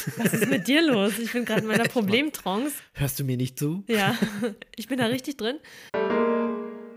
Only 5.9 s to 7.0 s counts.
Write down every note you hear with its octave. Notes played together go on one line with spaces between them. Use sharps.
G3 A3
G#3 A#3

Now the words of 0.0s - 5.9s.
Was ist mit dir los? Ich bin gerade in meiner Problemtrance. Hörst du mir nicht zu? Ja, ich bin da richtig drin.